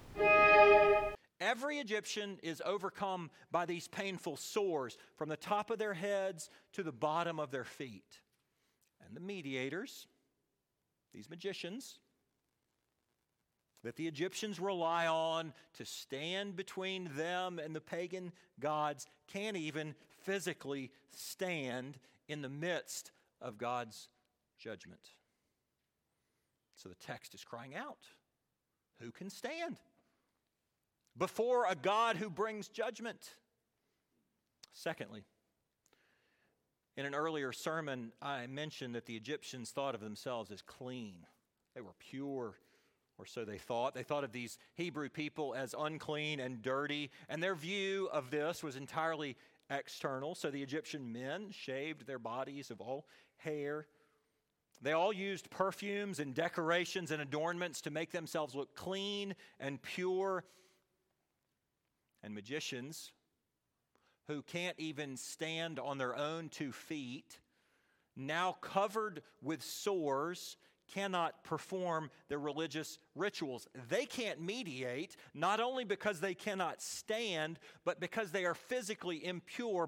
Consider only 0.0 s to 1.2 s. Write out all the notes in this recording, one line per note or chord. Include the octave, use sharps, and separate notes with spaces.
G#4 D#5